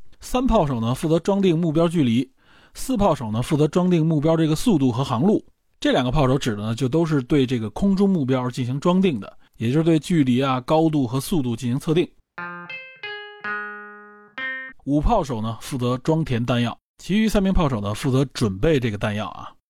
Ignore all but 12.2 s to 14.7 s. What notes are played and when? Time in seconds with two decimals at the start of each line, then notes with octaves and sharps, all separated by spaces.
12.38 F3
12.70 C5
13.03 G#4
13.44 G#3
14.38 C4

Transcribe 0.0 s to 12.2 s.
三炮手呢，负责装定目标距离。四炮手呢，负责装定目标这个速度和航路。这两个炮手指的呢，就都是对这个空中目标进行装定的，也就是对距离啊、高度和速度进行测定。